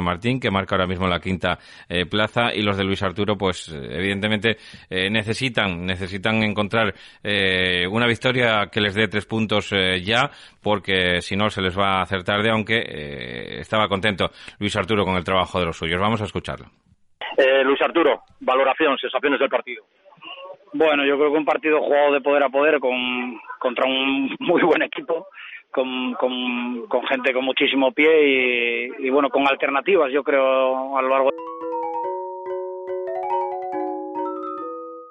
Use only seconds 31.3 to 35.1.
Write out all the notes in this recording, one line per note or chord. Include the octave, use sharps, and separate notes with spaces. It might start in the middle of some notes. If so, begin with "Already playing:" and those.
Already playing: E4 B4
B5
C#6
E4 B4 B5
A#5
G#5
A#5
F#4 C#5
F#4 C#5
F#4 C#5
E5
F#5
G#5
F#4 C#5 A#5
G#5
F#5
F#5
D#4 F#4 C#5 G#5
F#5
G#5
D#4 F#4 C#5 A#5
E6
D#6
E6
D#6
E4 B4 D#6